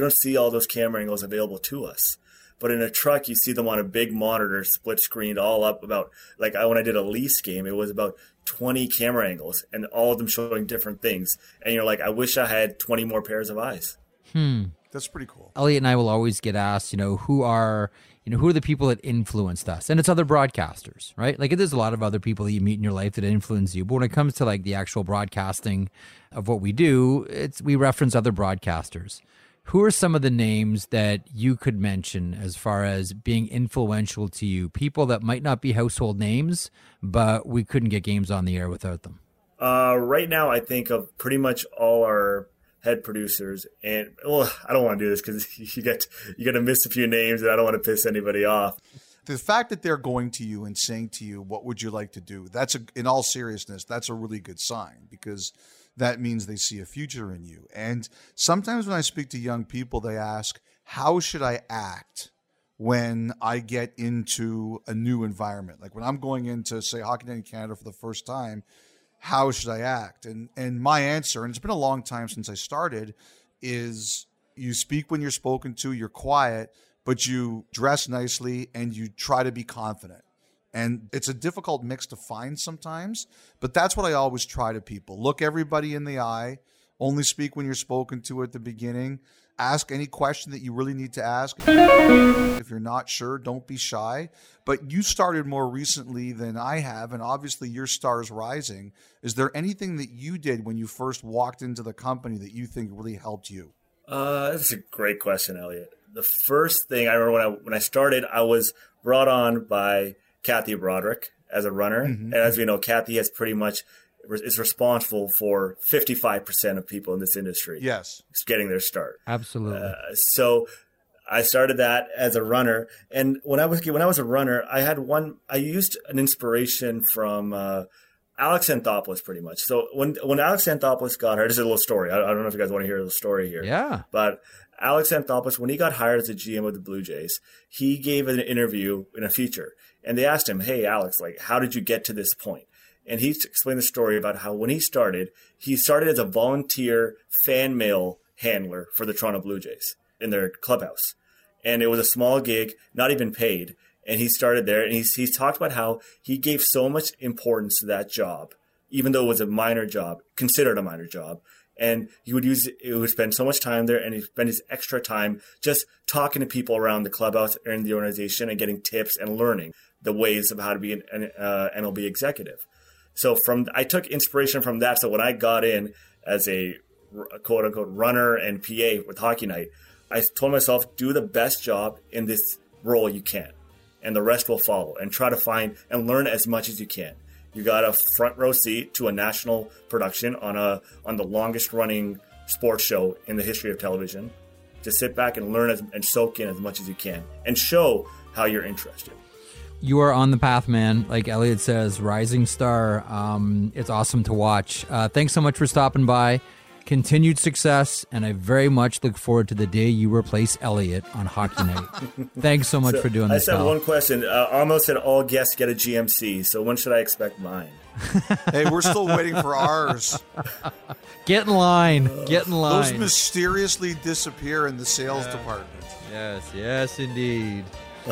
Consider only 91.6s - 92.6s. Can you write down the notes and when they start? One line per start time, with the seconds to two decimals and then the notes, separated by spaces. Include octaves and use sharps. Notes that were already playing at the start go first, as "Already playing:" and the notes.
91.68 D#4
91.78 F4
91.88 C#5
91.98 D#4
92.09 B3